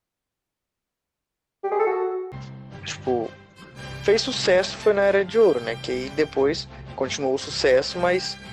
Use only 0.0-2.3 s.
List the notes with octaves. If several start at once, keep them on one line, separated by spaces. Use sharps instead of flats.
G4
G#4
A4
F#4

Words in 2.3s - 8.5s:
Tipo, fez sucesso foi na Era de Ouro, né? Que aí depois continuou o sucesso, mas